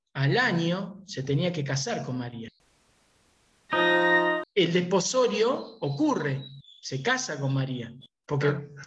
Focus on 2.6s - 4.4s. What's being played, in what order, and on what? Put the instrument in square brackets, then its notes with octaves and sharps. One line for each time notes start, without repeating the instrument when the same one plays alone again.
[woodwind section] F3 [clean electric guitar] D#4 [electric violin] A#6